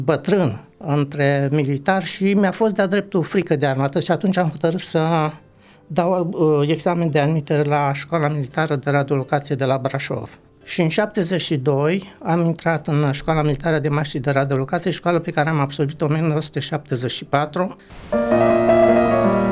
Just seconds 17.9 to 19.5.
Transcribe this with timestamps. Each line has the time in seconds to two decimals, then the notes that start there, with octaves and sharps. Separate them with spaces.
18.12 A#3 D5
18.31 A#2 D#5
18.41 E5
18.50 A#2 D#5
18.68 A#2 E5
18.82 E5
18.88 A#3
18.96 D#5
19.06 A#2
19.11 C#5
19.24 G3 D5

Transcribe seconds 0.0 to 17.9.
bătrân între militari și mi-a fost de-a dreptul frică de armată și atunci am hotărât să dau uh, examen de admitere la școala militară de radiolocație de la Brașov. Și în 72 am intrat în școala militară de mașini de radiolocație, școală pe care am absolvit-o în 1974.